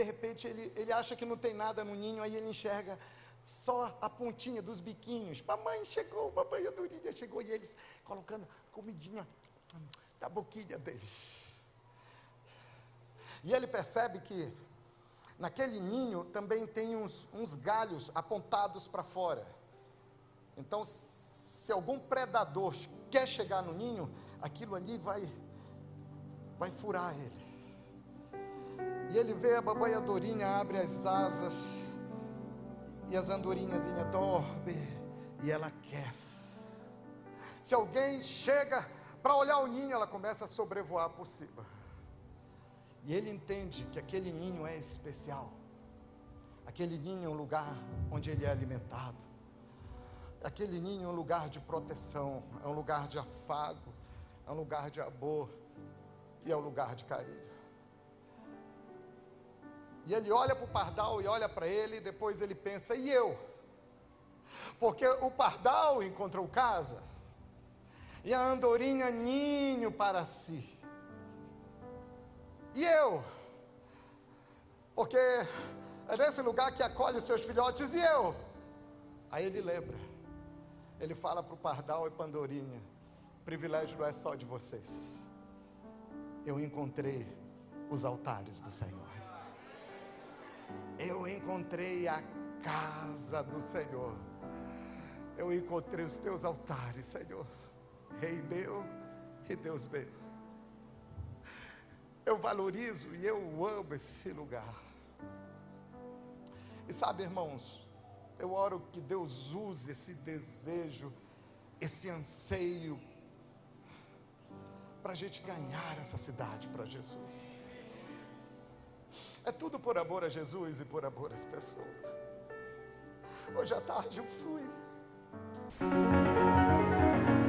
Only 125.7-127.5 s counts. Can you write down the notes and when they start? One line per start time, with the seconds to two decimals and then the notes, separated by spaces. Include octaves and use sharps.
125.81 F#3 C#4
125.91 C#4
125.95 F#3
126.03 A#3
126.11 F#2 C#4
126.25 F#3 C#4
126.36 A#4
126.39 F#3
126.47 A#4
126.54 F#2 F#4
126.69 F#2 D#4
126.79 G#4
126.83 F#3
126.91 F#4
126.99 F#2 D#4
127.13 A#2 C#4
127.27 A#2 C#4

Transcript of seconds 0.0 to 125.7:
repente, ele, ele acha que não tem nada no ninho. Aí ele enxerga só a pontinha dos biquinhos. Mamãe chegou, mamãe andorinha chegou. E eles colocando comidinha da boquinha deles. E ele percebe que naquele ninho também tem uns, uns galhos apontados para fora. Então, se algum predador quer chegar no ninho, aquilo ali vai, vai furar ele. E ele vê a babai andorinha, abre as asas, e as andorinhas dormem, e ela aquece. Se alguém chega para olhar o ninho, ela começa a sobrevoar por cima. E ele entende que aquele ninho é especial. Aquele ninho é um lugar onde ele é alimentado. Aquele ninho é um lugar de proteção, é um lugar de afago, é um lugar de amor e é um lugar de carinho. E ele olha para o pardal e olha para ele, e depois ele pensa: e eu? Porque o pardal encontrou casa, e a andorinha ninho para si. E eu? Porque é nesse lugar que acolhe os seus filhotes, e eu? Aí ele lembra ele fala para o pardal e pandorinha: privilégio não é só de vocês. Eu encontrei os altares do Senhor. Eu encontrei a casa do Senhor. Eu encontrei os teus altares, Senhor. Rei meu e Deus meu. Eu valorizo e eu amo esse lugar. E sabe, irmãos, eu oro que Deus use esse desejo, esse anseio, para a gente ganhar essa cidade para Jesus. É tudo por amor a Jesus e por amor às pessoas. Hoje à tarde eu fui.